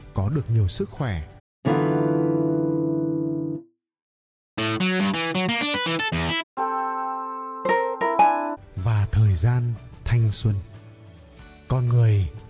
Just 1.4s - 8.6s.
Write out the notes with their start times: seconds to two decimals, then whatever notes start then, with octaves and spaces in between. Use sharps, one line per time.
1.65 F#2 D3 E3 B3 E4 F4
4.58 A2
4.81 F#3
5.00 G2
5.14 E3
5.35 F#3
5.49 A#3
5.61 D4
5.74 B4
5.86 E3
6.00 A4
6.12 E2
6.29 E4
6.57 C4 A4 G5
7.65 A#4 C5
8.01 E4 A#4
8.19 D4 G#5